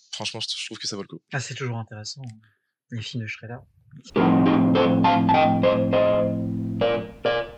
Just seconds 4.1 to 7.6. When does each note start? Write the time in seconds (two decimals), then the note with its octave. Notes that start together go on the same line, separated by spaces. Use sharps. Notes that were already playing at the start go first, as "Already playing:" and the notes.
4.16 A2 F3 C4 D#4 G4 A#4
4.46 D#4 G4
4.75 A4 C5
5.04 F5 A5
5.29 A5
5.34 D#5 G5
5.63 C5 D#5
5.93 C5 D#5
6.81 A#4 D5
7.25 A#4 D5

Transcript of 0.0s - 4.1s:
Franchement, je, trouve que ça vaut le coup. Ah, c'est toujours intéressant. hein. Les films de Shredder.